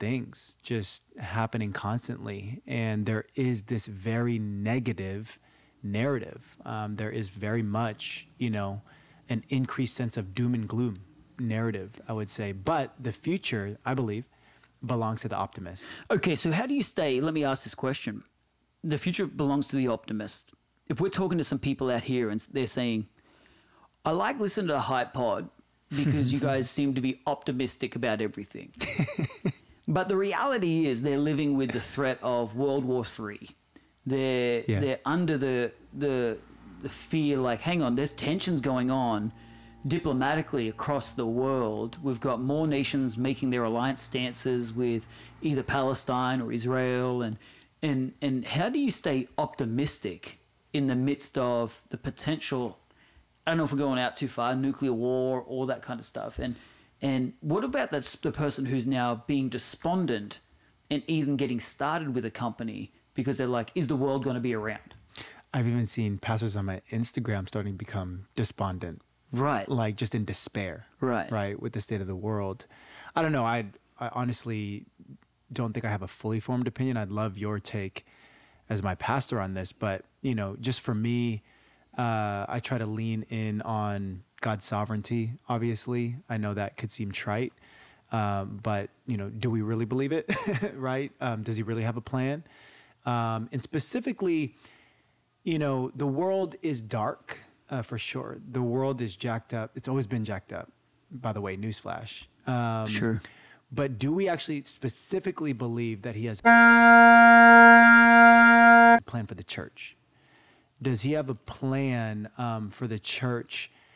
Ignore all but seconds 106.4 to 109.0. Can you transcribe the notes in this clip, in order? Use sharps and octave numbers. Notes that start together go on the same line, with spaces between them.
A#3 A#4 F5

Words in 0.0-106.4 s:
things just happening constantly. And there is this very negative narrative. Um, there is very much, you know, an increased sense of doom and gloom narrative, I would say. But the future, I believe, belongs to the optimist. Okay, so how do you stay? Let me ask this question. The future belongs to the optimist. If we're talking to some people out here and they're saying, I like listening to the Hype Pod because you guys seem to be optimistic about everything. but the reality is they're living with the threat of World War III. They're Yeah. they're under the the the fear like, hang on, there's tensions going on diplomatically across the world. We've got more nations making their alliance stances with either Palestine or Israel and and and how do you stay optimistic in the midst of the potential I don't know if we're going out too far, nuclear war, all that kind of stuff. And and what about the, the person who's now being despondent and even getting started with a company because they're like, is the world going to be around? I've even seen pastors on my Instagram starting to become despondent, Right. like just in despair, Right. Right, with the state of the world. I don't know. I I honestly don't think I have a fully formed opinion. I'd love your take as my pastor on this, but you know, just for me, uh, I try to lean in on God's sovereignty. Obviously, I know that could seem trite, um, but you know, do we really believe it? right? Um, does He really have a plan? Um, and specifically, you know, the world is dark uh, for sure. The world is jacked up. It's always been jacked up. By the way, newsflash. Um, Sure. But do we actually specifically believe that He has